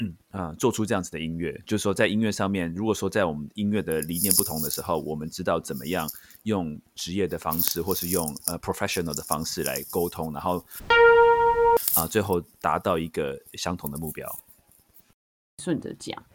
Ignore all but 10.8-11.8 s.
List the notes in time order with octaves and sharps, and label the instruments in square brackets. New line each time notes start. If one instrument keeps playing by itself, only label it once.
[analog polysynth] A#4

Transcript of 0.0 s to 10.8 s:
啊、做出这样子的音乐。就是说，在音乐上面，如果说在我们音乐的理念不同的时候，我们知道怎么样 用职业的方式，或是用呃 professional 的方式来沟通，然后